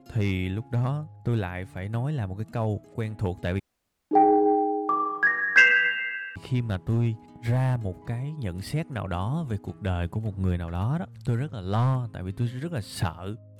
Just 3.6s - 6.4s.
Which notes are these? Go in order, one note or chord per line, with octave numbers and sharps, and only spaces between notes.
D#4 G#4 G5
D6
G#6 A#6
G6 G#6 B6 C7 E7 F7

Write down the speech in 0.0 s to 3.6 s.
Thì lúc đó tôi lại phải nói là một cái câu quen thuộc, tại vì